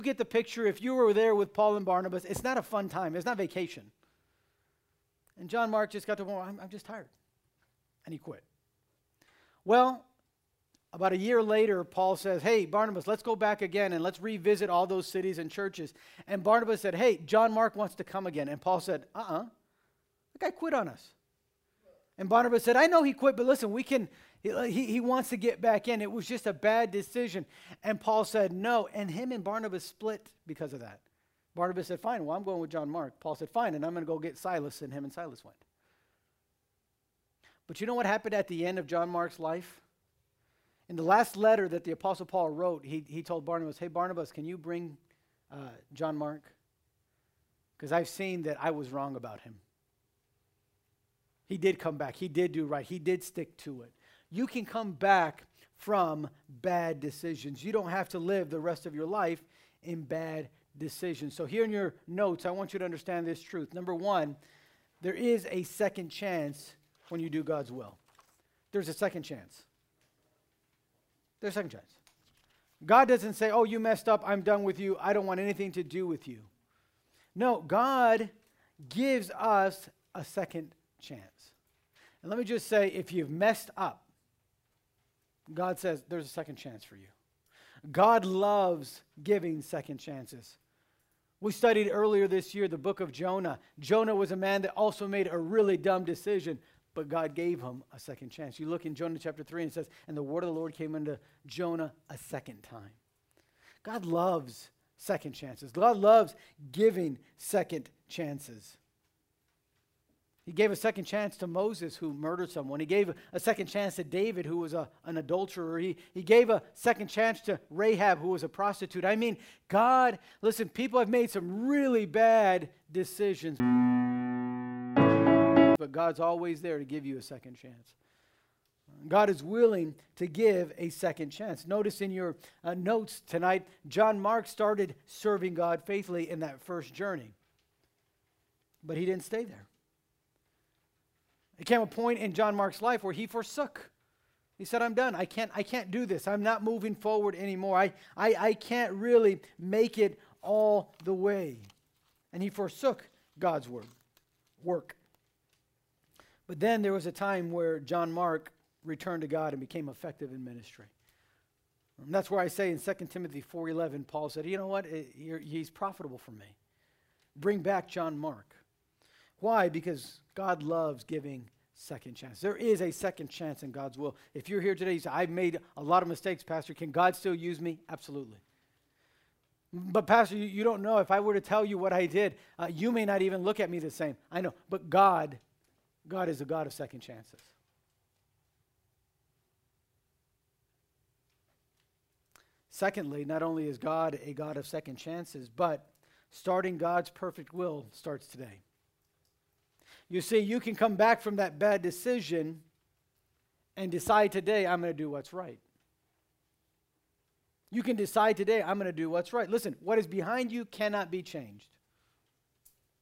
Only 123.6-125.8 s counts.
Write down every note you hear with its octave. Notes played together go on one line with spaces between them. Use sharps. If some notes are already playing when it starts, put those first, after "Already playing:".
Already playing: B2
A2 E3 C#4
C#4 E4
C#4 E4